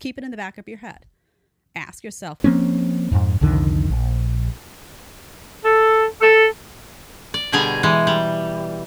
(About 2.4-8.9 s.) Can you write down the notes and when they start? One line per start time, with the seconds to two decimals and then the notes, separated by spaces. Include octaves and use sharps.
2.44 F3 A#3 C4 C#4
3.12 F2 G#2
3.41 C2 F2 D3 D#3
3.90 A#1
5.64 A4
6.21 A4
7.34 D5
7.52 B2 D3 G3 G#4 G#5 A#5
7.83 E3 G#3
8.07 G3